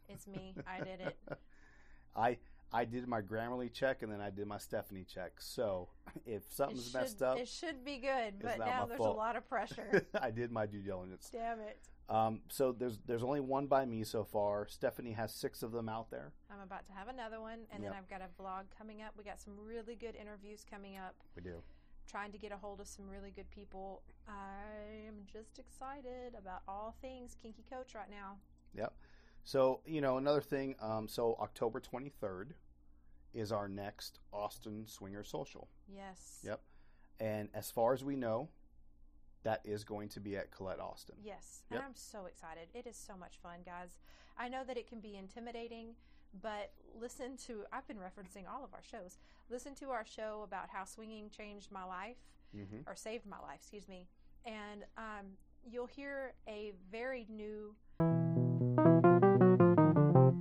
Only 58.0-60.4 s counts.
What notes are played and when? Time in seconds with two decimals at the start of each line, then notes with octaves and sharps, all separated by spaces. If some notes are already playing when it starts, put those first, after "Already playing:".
Already playing: E3 E4
58.11 B2
58.36 B2
58.61 B2
58.78 D#4
58.85 B2 E3 E4
59.04 F3 F4
59.10 B2
59.22 G3 G4
59.35 B2
59.41 F#3 F#4
59.60 A2 F3 F4
59.78 D#3 D#4
59.85 F3
59.96 D3 D4
60.09 F3
60.15 C3 C4